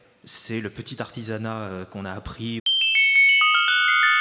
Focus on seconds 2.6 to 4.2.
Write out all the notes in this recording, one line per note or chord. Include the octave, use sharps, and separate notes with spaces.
G7
E7
C#7
C#7
F#7
D#6
F6
F#6
C7
A6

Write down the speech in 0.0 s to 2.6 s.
c'est le petit artisanat euh, qu'on a appris